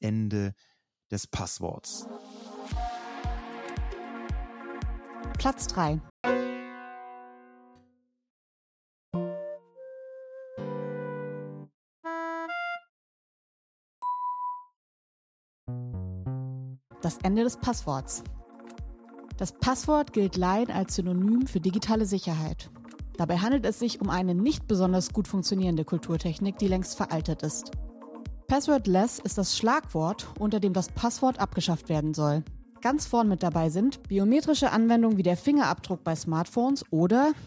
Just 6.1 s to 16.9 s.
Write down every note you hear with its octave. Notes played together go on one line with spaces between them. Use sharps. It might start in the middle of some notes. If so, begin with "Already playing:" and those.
B3 F#4 B4 C5
F3 F4 A#4 D5
C5
D3 G3 A#3 B4
E4
F5
B5
B2
F#2
C3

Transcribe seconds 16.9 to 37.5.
Das Ende des Passworts. Das Passwort gilt Laien als Synonym für digitale Sicherheit. Dabei handelt es sich um eine nicht besonders gut funktionierende Kulturtechnik, die längst veraltet ist. Passwordless ist das Schlagwort, unter dem das Passwort abgeschafft werden soll. Ganz vorn mit dabei sind biometrische Anwendungen wie der Fingerabdruck bei Smartphones oder